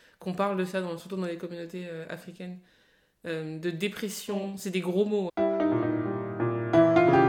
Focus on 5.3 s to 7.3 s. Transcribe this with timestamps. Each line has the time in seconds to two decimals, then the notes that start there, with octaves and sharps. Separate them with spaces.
5.37 G3 E4
5.60 D#4
5.72 A#2
5.83 D#4
6.05 G3
6.40 A#2
6.73 E3 E4
6.96 F4
7.08 C#3
7.13 G4